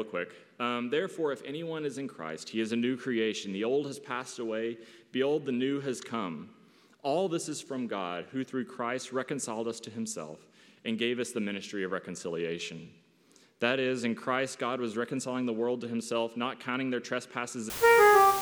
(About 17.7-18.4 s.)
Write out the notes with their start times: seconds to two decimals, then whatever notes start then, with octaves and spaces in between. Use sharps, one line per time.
17.83 A#4
17.98 G#4
18.14 G4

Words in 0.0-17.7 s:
quick. Um, Therefore, if anyone is in Christ, he is a new creation. The old has passed away, behold, the new has come. All this is from God, who through Christ reconciled us to himself and gave us the ministry of reconciliation. That is, in Christ, God was reconciling the world to himself, not counting their trespasses